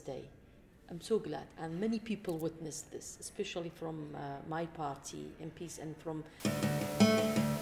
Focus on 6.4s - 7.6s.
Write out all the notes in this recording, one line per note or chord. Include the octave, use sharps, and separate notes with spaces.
D2
D2
D2
A3
D2
D2